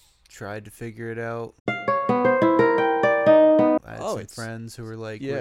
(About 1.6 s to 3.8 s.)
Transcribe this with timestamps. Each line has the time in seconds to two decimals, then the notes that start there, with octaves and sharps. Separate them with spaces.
1.68 F5
1.88 C#5
2.09 B3
2.25 C5
2.42 E4
2.59 A#4
2.78 G5
3.03 D5
3.26 D#4
3.59 B3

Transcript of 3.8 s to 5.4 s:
I had Oh, some friends who were like yeah.